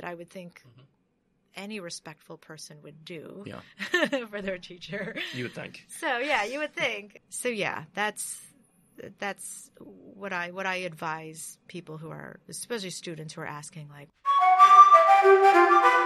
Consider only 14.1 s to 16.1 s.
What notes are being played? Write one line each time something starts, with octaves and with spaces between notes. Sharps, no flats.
C#6
F#5
D6
E5
G5
G4
G5
F4
D6
B4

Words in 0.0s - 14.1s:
I would think mm-hmm. any respectful person would do Yeah. for their teacher. You would think. So yeah, you would think. So yeah, that's that's what I what I advise people who are especially students who are asking like,